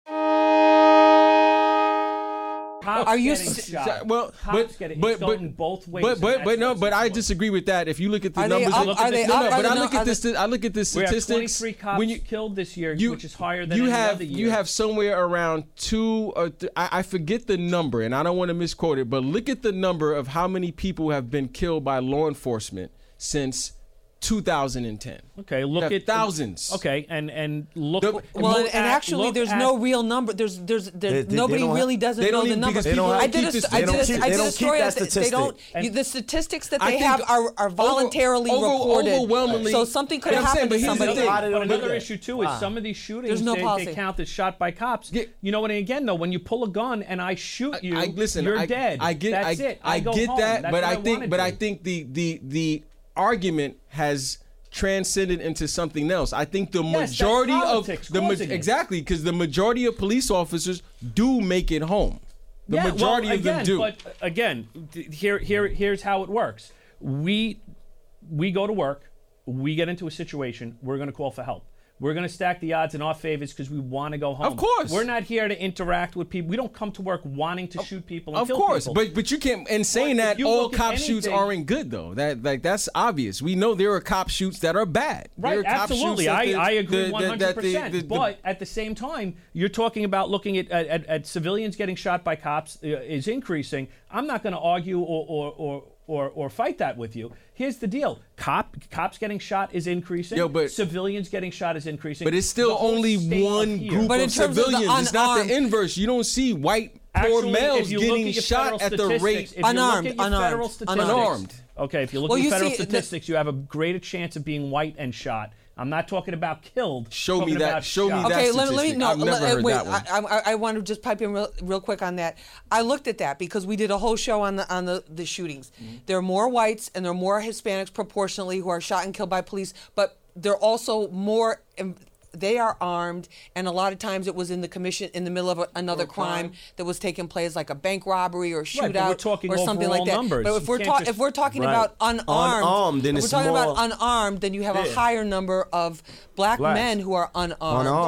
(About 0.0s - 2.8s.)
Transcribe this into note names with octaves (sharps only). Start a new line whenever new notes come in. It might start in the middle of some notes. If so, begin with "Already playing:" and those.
D#4 G#4